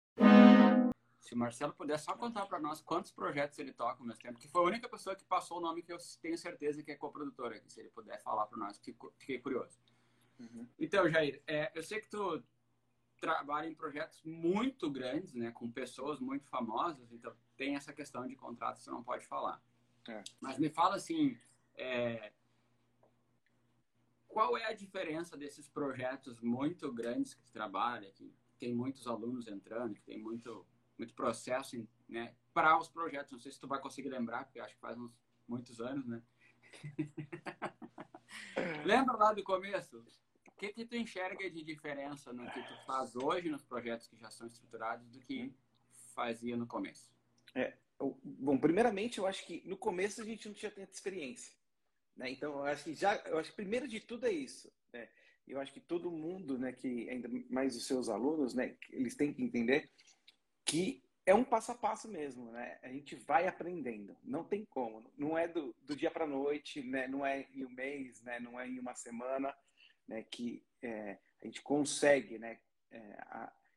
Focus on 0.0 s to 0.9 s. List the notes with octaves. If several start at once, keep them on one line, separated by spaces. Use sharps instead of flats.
G#3 B3 C4 D#4